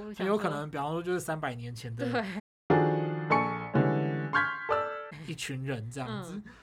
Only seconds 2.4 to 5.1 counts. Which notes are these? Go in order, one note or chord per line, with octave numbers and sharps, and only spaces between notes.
D#3 F3 D4 F#4 G#4 A4
A#1 A4 G#5 C#6 C#7
D3 E3 G3 G#3 C#4
C6 C#6 F6 G6 G#6 B6
A4 D5 E6